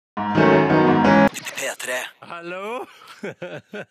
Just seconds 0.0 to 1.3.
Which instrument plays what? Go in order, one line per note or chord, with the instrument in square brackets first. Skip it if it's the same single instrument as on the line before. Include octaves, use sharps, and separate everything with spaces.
[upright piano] G#2
D#3 F#3 A3 C#4
F#2
D#3 F#3 B3 D#4
G#2
E3 G#3 C#4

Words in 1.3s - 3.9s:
P3. Hallo!